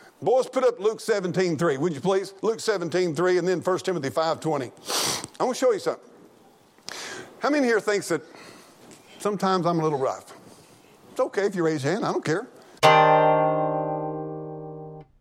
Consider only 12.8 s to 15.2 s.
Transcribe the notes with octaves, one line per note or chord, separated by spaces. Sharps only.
D#3 D4 G4 C5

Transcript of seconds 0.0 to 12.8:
Boys, put up Luke 17, 3, would you please? Luke 17, 3, and then 1 Timothy 5, 20. I want to show you something. How many here thinks that sometimes I'm a little rough? It's okay if you raise your hand, I don't care.